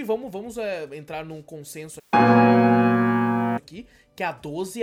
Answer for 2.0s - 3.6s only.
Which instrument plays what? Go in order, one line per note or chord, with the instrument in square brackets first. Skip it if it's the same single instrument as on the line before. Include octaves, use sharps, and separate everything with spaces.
[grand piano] A#2 F#3 B3 G#5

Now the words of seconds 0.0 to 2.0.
vamos, vamos é, entrar num consenso